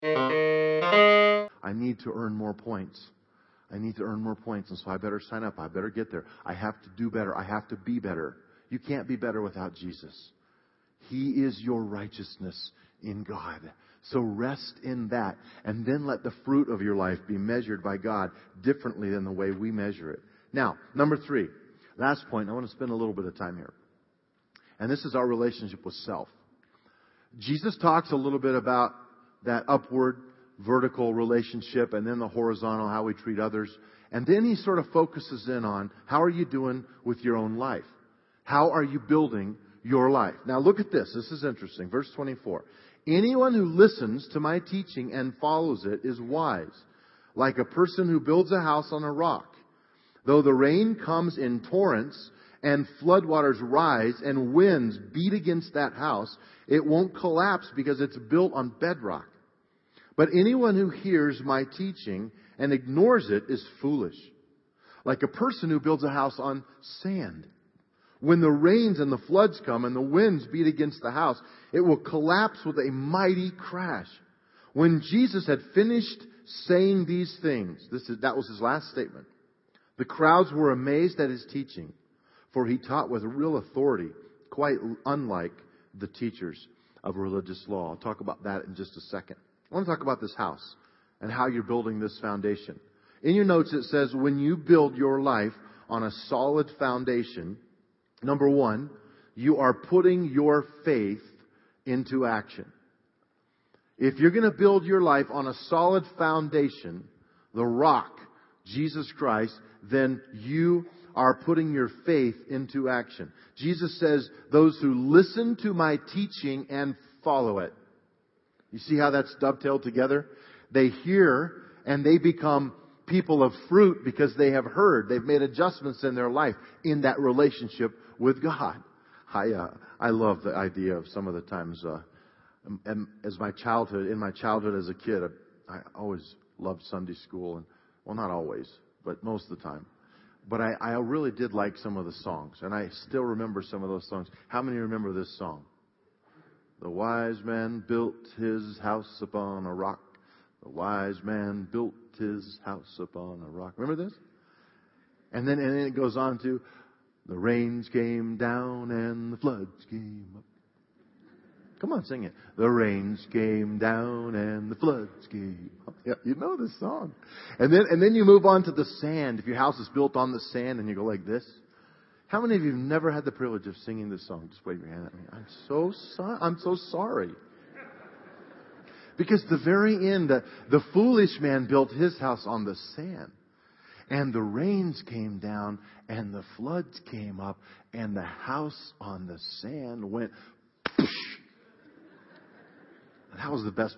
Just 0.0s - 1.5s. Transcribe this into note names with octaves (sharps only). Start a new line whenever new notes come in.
D#3
C3
D#3
F3
G#3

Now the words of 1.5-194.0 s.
I need to earn more points. I need to earn more points, and so I better sign up. I better get there. I have to do better. I have to be better. You can't be better without Jesus. He is your righteousness in God. So rest in that. And then let the fruit of your life be measured by God differently than the way we measure it. Now, number three. Last point. I want to spend a little bit of time here. And this is our relationship with self. Jesus talks a little bit about that upward vertical relationship and then the horizontal, how we treat others. And then he sort of focuses in on how are you doing with your own life? How are you building your life? Now look at this. This is interesting. Verse 24. Anyone who listens to my teaching and follows it is wise, like a person who builds a house on a rock. Though the rain comes in torrents and floodwaters rise and winds beat against that house, it won't collapse because it's built on bedrock. But anyone who hears my teaching and ignores it is foolish, like a person who builds a house on sand. When the rains and the floods come and the winds beat against the house, it will collapse with a mighty crash. When Jesus had finished saying these things, this is, that was his last statement, the crowds were amazed at his teaching, for he taught with real authority, quite unlike the teachers of religious law. I'll talk about that in just a second. I want to talk about this house and how you're building this foundation. In your notes it says, when you build your life on a solid foundation, Number one, you are putting your faith into action. If you're going to build your life on a solid foundation, the rock, Jesus Christ, then you are putting your faith into action. Jesus says, those who listen to my teaching and follow it. You see how that's dovetailed together? They hear and they become people of fruit because they have heard. They've made adjustments in their life in that relationship with God. I uh, I love the idea of some of the times uh, and as my childhood in my childhood as a kid, I, I always loved Sunday school and well not always, but most of the time. But I, I really did like some of the songs, and I still remember some of those songs. How many remember this song? The wise man built his house upon a rock. The wise man built his house upon a rock. Remember this? And then, and then it goes on to, the rains came down and the floods came up. Come on, sing it. The rains came down and the floods came up. Yeah, you know this song. And then, and then you move on to the sand. If your house is built on the sand and you go like this, How many of you have never had the privilege of singing this song? Just wave your hand at me. I'm so sorry. I'm so sorry. Because the very end, the, the foolish man built his house on the sand. And the rains came down and the floods came up and the house on the sand went That was the best